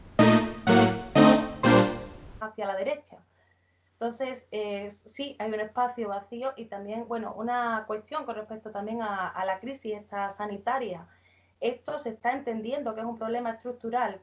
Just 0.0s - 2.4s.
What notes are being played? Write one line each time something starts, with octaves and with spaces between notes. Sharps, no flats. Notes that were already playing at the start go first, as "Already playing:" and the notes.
A#2 A3 D#4 D#5
A2 F#3 A#3 F#5
D3 A3 C4 D#4 D#5
A#2 G3 A#3 D4 C5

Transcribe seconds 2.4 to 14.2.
hacia la derecha. Entonces, sí, hay un espacio vacío y también, bueno, una cuestión con respecto también a, la crisis esta sanitaria. Esto se está entendiendo que es un problema estructural,